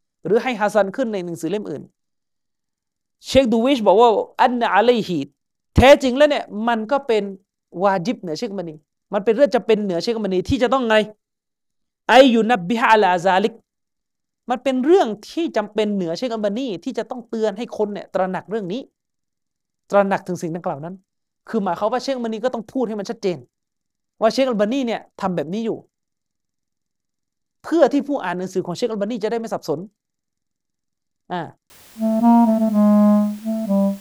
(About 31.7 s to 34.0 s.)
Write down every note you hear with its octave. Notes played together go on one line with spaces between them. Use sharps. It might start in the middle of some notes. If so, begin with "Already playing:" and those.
A3
A#3
A3
A3
G#3
A3
G3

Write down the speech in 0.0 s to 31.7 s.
หรือให้ฮัสซันขึ้นในหนังสือเล่มอื่นเชคดูวิชบอกว่าอันนะอะลัยฮีแท้จริงแล้วเนี่ยมันก็เป็นวาจิบเหนือเชคมานีมันเป็นเรื่องจะเป็นเหนือเชคมานีที่จะต้องไงไออยู่นับบิฮะลาซาลิกมันเป็นเรื่องที่จำเป็นเหนือเชคอัลบานีที่จะต้องเตือนให้คนเนี่ยตระหนักเรื่องนี้ตระหนักถึงสิ่งดังกล่าวนั้นคือหมายความว่าเชคอัลบานีก็ต้องพูดให้มันชัดเจนว่าเชคอัลบานีเนี่ยทำแบบนี้อยู่เพื่อที่ผู้อ่านหนังสือของเชคอัลบานีจะได้ไม่สับสนอ่า